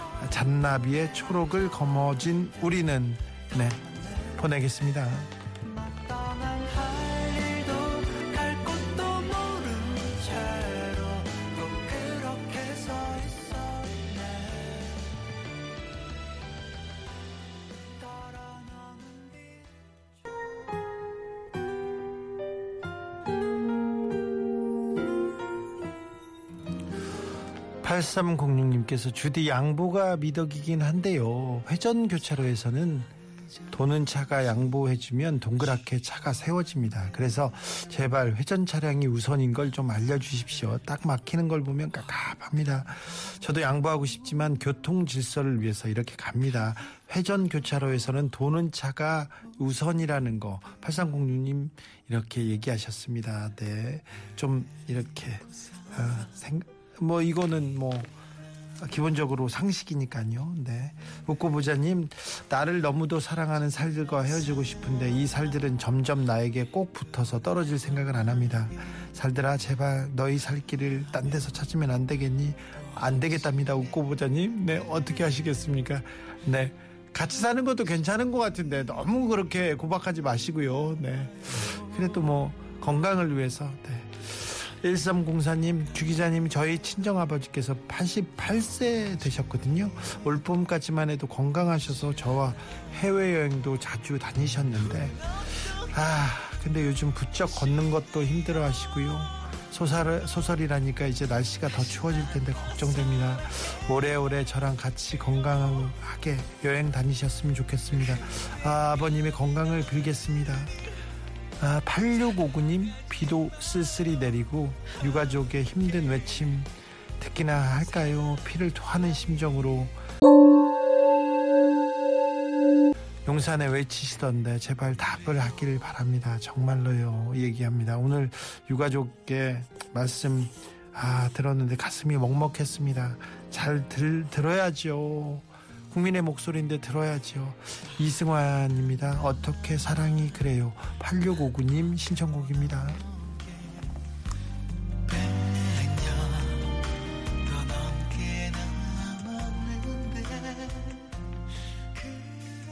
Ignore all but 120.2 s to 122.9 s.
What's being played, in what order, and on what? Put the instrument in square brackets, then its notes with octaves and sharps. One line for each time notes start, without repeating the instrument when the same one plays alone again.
[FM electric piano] D4 C5 C#5 A5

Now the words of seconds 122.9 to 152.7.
용산에 외치시던데 제발 답을 하기를 바랍니다. 정말로요. 얘기합니다. 오늘 유가족의 말씀 아, 들었는데 가슴이 먹먹했습니다. 잘 들, 들어야죠. 국민의 목소리인데 들어야죠. 이승환입니다. 어떻게 사랑이 그래요. 8659님 신청곡입니다.